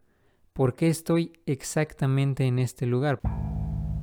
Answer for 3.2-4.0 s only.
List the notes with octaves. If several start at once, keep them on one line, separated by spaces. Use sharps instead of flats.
G#1 C#2 A2 C#3